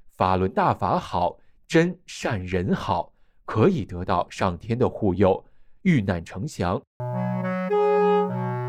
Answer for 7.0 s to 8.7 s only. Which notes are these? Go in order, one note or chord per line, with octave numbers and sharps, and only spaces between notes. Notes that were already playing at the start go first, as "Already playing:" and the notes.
Already playing: B2
F#3
F#3
F#3 G#4
F#3
B2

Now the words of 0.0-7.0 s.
“法轮大法好，真善人好”，可以得到上天的护佑，遇难成祥。